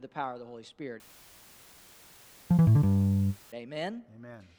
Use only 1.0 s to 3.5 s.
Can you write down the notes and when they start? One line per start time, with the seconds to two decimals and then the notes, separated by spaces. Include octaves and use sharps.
2.51 F3
2.59 E3
2.67 A2
2.75 D3
2.83 G2